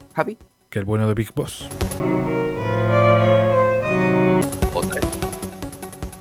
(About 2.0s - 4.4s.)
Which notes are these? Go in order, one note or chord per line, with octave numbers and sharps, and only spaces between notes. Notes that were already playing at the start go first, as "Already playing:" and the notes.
Already playing: C3 D#3 F#3
A#4
A2 F3 B4
D5
C#5
C5
C3 D#3 F#3 D#5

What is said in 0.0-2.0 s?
Javi? Que el bueno de Big Boss.